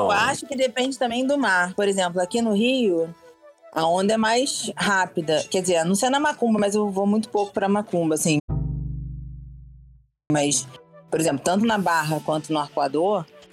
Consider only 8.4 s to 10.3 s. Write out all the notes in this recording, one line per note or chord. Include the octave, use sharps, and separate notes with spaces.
A#1 A2 C3 D#3